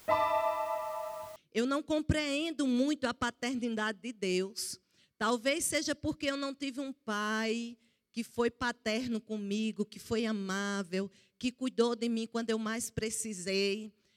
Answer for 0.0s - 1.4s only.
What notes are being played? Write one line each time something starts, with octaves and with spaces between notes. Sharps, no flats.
D#5 E5 A5 B5 D6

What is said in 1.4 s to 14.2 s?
eu não compreendo muito a paternidade de Deus. Talvez seja porque eu não tive um pai que foi paterno comigo, que foi amável, que cuidou de mim quando eu mais precisei.